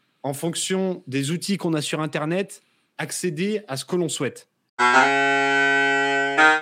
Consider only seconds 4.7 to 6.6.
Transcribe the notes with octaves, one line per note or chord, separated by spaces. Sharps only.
B2
C3
C#3
D#3